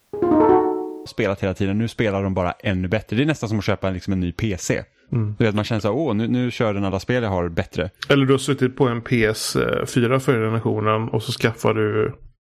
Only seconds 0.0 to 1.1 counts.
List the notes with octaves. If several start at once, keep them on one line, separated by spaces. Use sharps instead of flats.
G#4
F4
D#4
A4
F#4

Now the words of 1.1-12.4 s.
spelat hela tiden, nu spelar de bara ännu bättre. Det är nästan som att köpa en, liksom en ny PC. Mm. Du vet, man känner så här, åh, nu, nu kör den alla spel jag har bättre. Eller du har suttit på en PS4 förra generationen och så skaffar du